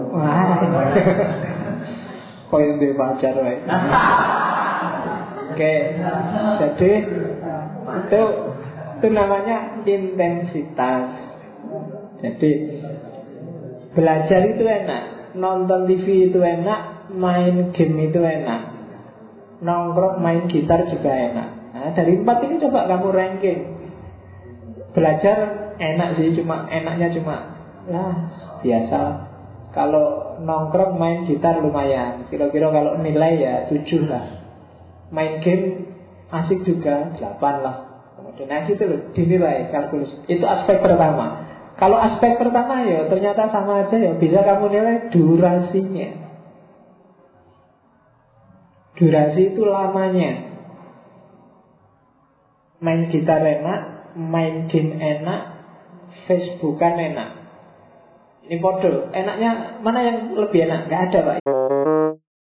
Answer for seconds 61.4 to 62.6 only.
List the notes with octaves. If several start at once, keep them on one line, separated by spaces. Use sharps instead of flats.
C#3
C3
C#3
D#3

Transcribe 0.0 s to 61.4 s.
wah. Koyo duwe pacar wae. Oke. Jadi itu itu namanya intensitas. Jadi belajar itu enak, nonton TV itu enak, main game itu enak, nongkrong main gitar juga enak. Nah, dari empat ini coba kamu ranking. Belajar enak sih, cuma enaknya cuma ya biasa. Kalau nongkrong main gitar lumayan, kira-kira kalau nilai ya tujuh lah. Main game asik juga delapan lah. Kemudian nah itu loh dinilai kalkulus. Itu aspek pertama. Kalau aspek pertama ya ternyata sama aja ya bisa kamu nilai durasinya. Durasi itu lamanya. Main gitar enak, main game enak, Facebookan enak. Ini bodoh. Enaknya mana yang lebih enak? Gak ada pak.